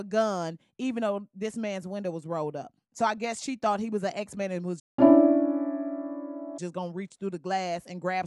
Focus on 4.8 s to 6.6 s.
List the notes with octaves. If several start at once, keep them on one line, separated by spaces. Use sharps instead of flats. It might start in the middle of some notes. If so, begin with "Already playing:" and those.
C#4 D4 E4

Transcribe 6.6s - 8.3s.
just gonna reach through the glass and grab